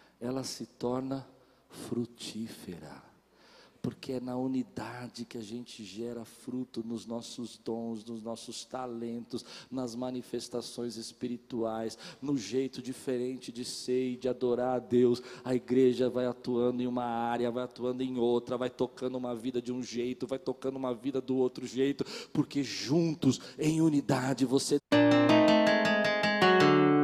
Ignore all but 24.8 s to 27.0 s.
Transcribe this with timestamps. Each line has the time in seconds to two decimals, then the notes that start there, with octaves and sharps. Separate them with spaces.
24.92 A#2 D4
25.11 C4
25.29 A3 D#4
25.48 A3
25.67 G#3
25.85 G#3
26.04 G#3
26.23 G#3
26.42 F#3 F#4
26.60 D3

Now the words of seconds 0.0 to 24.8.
ela se torna frutífera porque é na unidade que a gente gera fruto nos nossos dons, nos nossos talentos, nas manifestações espirituais, no jeito diferente de ser e de adorar a Deus. A igreja vai atuando em uma área, vai atuando em outra, vai tocando uma vida de um jeito, vai tocando uma vida do outro jeito, porque juntos, em unidade, você